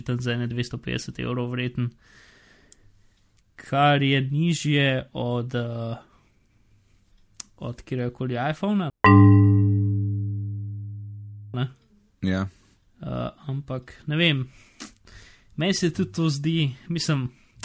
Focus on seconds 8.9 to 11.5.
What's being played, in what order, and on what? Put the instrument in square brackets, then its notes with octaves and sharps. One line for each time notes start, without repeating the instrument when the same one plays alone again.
[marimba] G#2 G3 D4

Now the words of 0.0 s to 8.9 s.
že tam za 250 evrov vreten, kar je nižje od, uh, od kjerkoli iPhona.